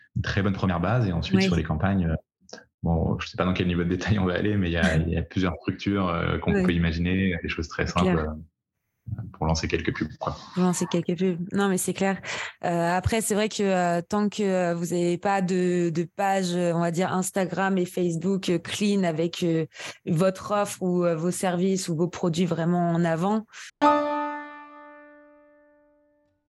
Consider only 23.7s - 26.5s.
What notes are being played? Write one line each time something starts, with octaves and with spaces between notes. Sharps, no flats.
D4 A5 D#6